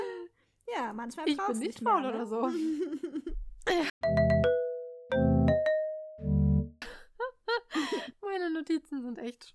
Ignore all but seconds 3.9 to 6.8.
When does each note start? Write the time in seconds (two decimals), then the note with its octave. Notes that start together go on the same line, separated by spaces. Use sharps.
4.03 E2 C3 E3 G#3 E5
4.17 E5
4.30 E5
4.44 B4
5.12 E2 C3 E3 A3 C4 C5
5.48 D#5
5.66 D#5
6.20 D#2 D3 G3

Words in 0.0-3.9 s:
Ja, manchmal Ich bin nicht faul oder ne? so.